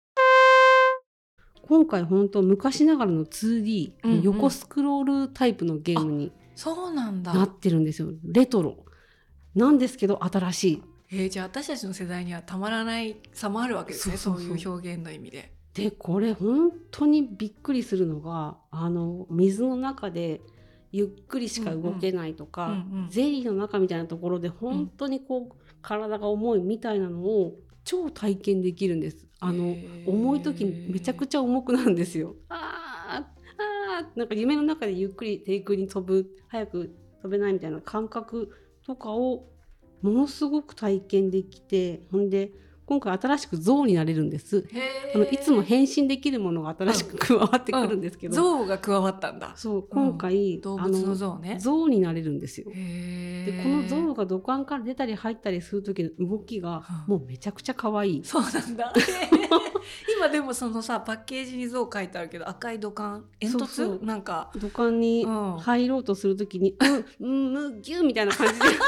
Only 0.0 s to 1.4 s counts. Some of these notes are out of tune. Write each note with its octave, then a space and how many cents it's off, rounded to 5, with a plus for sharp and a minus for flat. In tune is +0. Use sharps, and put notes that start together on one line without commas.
C5 -5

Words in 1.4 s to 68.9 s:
今回本当昔ながらの 2D、うんうん横スクロールタイプのゲームにそうなんだ。なってるんですよ。レトロ。なんですけど新しい。えーじゃあ私たちの世代にはたまらない差もあるわけですね。そういう表現の意味で。で、これ本当にびっくりするのが、あの、水の中でゆっくりしか動けないとか、うんうんうんゼリーの中みたいなところで本当にこう、体が重いみたいなのを超体験できるんです。あの、重い時にめちゃくちゃ重くなるんですよ。あー、あー、なんか夢の中でゆっくり低空に飛ぶ、早く飛べないみたいな感覚とかをものすごく体験できて、ほんで、今回新しく象になれるんです。へあのいつも変身できるものが新しく加わってくるんですけど、象が加わったんだ。そう、今回、動物の象ね。象になれるんですよ。へで、この象が土管から出たり入ったりする時の動きが、うんもうめちゃくちゃ可愛い。そうなんだ。今でもそのさ、パッケージに象書いてあるけど、赤い土管、煙突？そうなんか、土管にうん入ろうとするときに、うん、うん、むぎゅーみたいな感じで